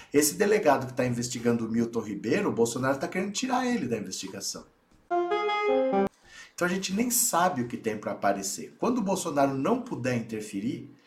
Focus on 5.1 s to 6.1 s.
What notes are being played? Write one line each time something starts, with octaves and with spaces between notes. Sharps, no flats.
F4
G#4
G#4
C4
G3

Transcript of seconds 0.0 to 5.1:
Esse delegado que está investigando o Milton Ribeiro, o Bolsonaro está querendo tirar ele da investigação.